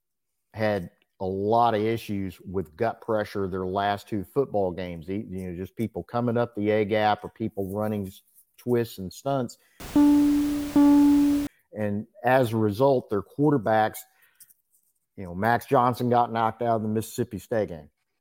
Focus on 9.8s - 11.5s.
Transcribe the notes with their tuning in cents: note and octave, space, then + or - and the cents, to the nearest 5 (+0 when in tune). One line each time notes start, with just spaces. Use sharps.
D4 -15
D4 -35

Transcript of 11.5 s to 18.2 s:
and as a result, their quarterbacks. You know, Max Johnson got knocked out of the Mississippi State game.